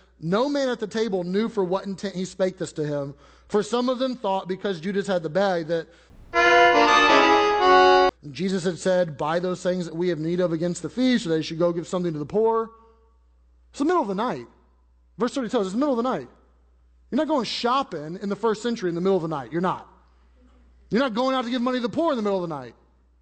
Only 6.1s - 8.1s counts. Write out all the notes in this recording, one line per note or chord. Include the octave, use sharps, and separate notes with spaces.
F4 B4
A#3 D4
A5 D6 D#6
G#3 C#4 E4
G#4
C#4 F#4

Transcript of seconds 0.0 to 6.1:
no man at the table knew for what intent he spake this to him. For some of them thought because Judas had the bag that